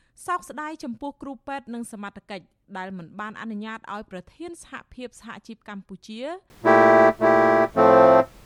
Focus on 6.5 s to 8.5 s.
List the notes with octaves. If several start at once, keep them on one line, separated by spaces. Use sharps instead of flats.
A#2 A3 E4 G4
A#2 A3 E4 G4
A2 F3 A3 C4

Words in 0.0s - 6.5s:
សោកស្ដាយចំពោះគ្រូពេទ្យនិងសមត្ថកិច្ចដែលមិនបានអនុញ្ញាតឲ្យប្រធានសហភាពសហជីពកម្ពុជា